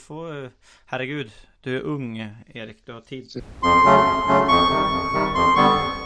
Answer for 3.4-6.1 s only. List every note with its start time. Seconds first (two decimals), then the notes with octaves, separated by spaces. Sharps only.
3.63 F2 C6
3.84 C#3 F#3 A3 C#4
4.06 F2
4.27 C#3 F#3 A3 C#4
4.48 F2 C#6
4.70 C3 D#3 G3
4.92 F2
5.13 C3 D#3 G3
5.35 F2 C6
5.55 D3 G3 B3 C#6
5.77 F2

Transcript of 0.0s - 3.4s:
får, herregud, du är ung Erik, du har tid